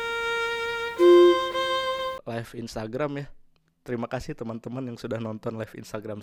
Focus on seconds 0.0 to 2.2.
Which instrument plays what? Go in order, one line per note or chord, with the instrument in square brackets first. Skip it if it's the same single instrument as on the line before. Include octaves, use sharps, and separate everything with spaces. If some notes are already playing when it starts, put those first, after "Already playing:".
Already playing: [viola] A#4
[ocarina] F4 [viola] C5
[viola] C5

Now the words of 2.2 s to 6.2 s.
live Instagram ya. Terima kasih teman-teman yang sudah nonton live Instagram